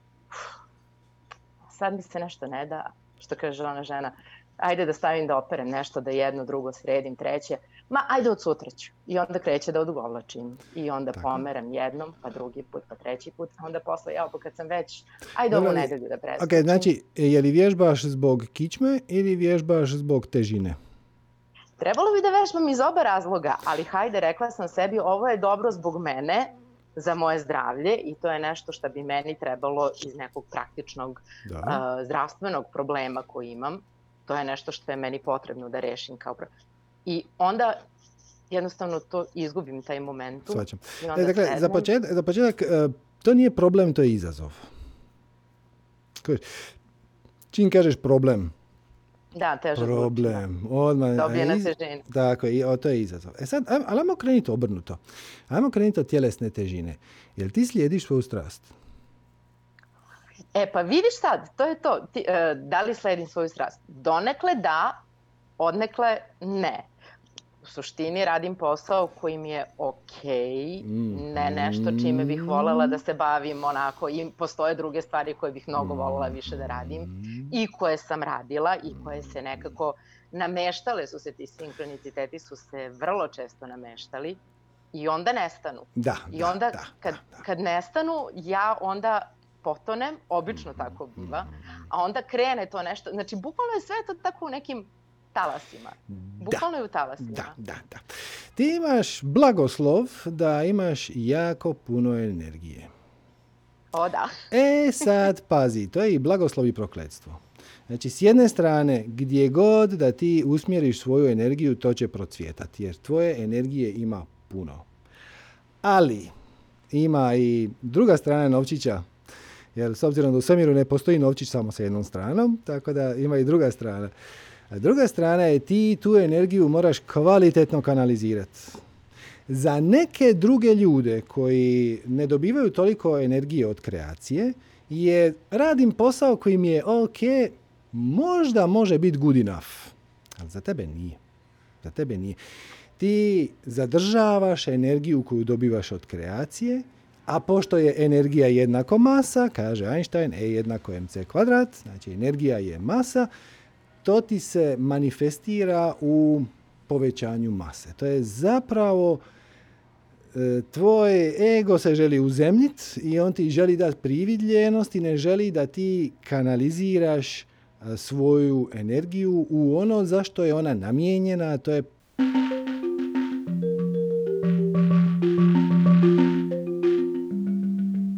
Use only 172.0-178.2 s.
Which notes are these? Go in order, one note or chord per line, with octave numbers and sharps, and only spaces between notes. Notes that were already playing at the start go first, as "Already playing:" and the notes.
C4
C4
C5
C4
F4
C4
C4
C4
F3
A#4
F3
A#4
A#4
G4
F3
G4
F3
F3
F3
F4
F3
C4
F3
F3
F4
C4
C4
C5
F4
F4
C4
C4
G3
G3
G3
G3
G3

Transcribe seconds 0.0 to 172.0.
uf, sad mi se nešto ne da, što kaže ona žena, ajde da stavim da operem nešto, da jedno, drugo sredim, treće, ma ajde od sutra ću. I onda kreće da odugovlačim. I onda Tako. pomeram jednom, pa drugi put, pa treći put, onda posle, ja, pa kad sam već, ajde ovu nedelju da preskočim. Ok, znači, je li vježbaš zbog kičme ili vježbaš zbog težine? Trebalo bi da vežbam iz oba razloga, ali hajde, rekla sam sebi, ovo je dobro zbog mene, za moje zdravlje i to je nešto što bi meni trebalo iz nekog praktičnog da. uh, zdravstvenog problema koji imam. To je nešto što je meni potrebno da rešim kao I onda jednostavno to izgubim taj momentum. Svaćam. E, dakle, za početak, za početak, uh, to nije problem, to je izazov. Čim kažeš problem, da, teže Problem. Odmah, Dobije na težini. Tako, i, o, to je izazov. E sad, ali ajmo krenuti obrnuto. Ajmo krenuti od tjelesne težine. Jel ti slijediš svoju strast? E pa vidiš sad, to je to. Ti, uh, da li sledim svoju strast? Donekle da, odnekle ne. suštini radim posao koji mi je okej, Mm. ne nešto čime bih volela da se bavim onako i postoje druge stvari koje bih mnogo volela više da radim i koje sam radila i koje se nekako nameštale su se ti sinkroniciteti su se vrlo često nameštali i onda nestanu. Da, I da, onda da, kad, da, da. kad nestanu, ja onda potonem, obično tako biva, a onda krene to nešto, znači bukvalno je sve to tako u nekim talasima. Bukvalno je u talasima. Da, da, da. Ti imaš blagoslov da imaš jako puno energije. O da. E sad, pazi, to je i blagoslov i prokletstvo. Znači, s jedne strane, gdje god da ti usmjeriš svoju energiju, to će procvjetati, jer tvoje energije ima puno. Ali, ima i druga strana novčića, jer s obzirom da u svemiru ne postoji novčić samo sa jednom stranom, tako da ima i druga strana. A druga strana je ti tu energiju moraš kvalitetno kanalizirati. Za neke druge ljude koji ne dobivaju toliko energije od kreacije, je radim posao koji mi je ok, možda može biti good enough. Ali za tebe nije. Za tebe nije. Ti zadržavaš energiju koju dobivaš od kreacije, a pošto je energija jednako masa, kaže Einstein, E jednako mc kvadrat, znači energija je masa, to ti se manifestira u povećanju mase. To je zapravo e, tvoj ego se želi uzemljit i on ti želi dati prividljenost i ne želi da ti kanaliziraš a, svoju energiju u ono zašto je ona namijenjena, a to je